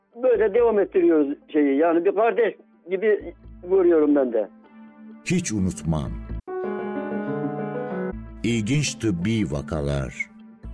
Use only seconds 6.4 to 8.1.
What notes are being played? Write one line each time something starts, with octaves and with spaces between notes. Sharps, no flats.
F#4
G#3
G#3
D4
G#3
D3
D3
G#3
B3
F#3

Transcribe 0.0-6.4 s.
böyle devam ettiriyoruz şeyi. Yani bir kardeş gibi görüyorum ben de. Hiç unutmam.